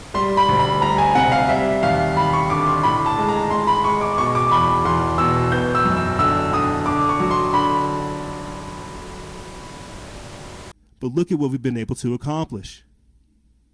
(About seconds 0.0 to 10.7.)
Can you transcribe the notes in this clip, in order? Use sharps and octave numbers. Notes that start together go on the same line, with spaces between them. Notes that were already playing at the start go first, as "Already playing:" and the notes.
G3 C6
B5
D2
B5
G3 A#5
G#5
C3 F#5
F5
G3 E5
D#2 F5
D#2 B5
C#6
D3 D6
C6
A2 B5
A5
G#3
A#5
G#3 C6
B5
G#3 C#6
D6
B2 C#6
D6
E2 B5
E2 C6
B2 E6
B3 G6
E6
F#2
E6
D3 E6
D3 D#6
D3 D6
C#6
F#3
C6
D3 B5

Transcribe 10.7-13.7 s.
but look at what we've been able to accomplish.